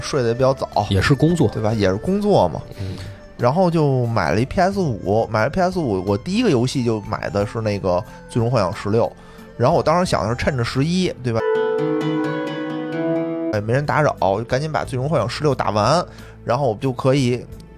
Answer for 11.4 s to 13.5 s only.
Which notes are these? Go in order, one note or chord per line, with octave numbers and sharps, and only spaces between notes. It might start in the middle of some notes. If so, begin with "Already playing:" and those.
Already playing: A4 B4
B3
D#3
D#3 B4
D#3 C#5
D#3 B4
B3
E3
E3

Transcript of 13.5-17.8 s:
也没人打扰，就赶紧把《最终幻想十六》打完，然后我就可以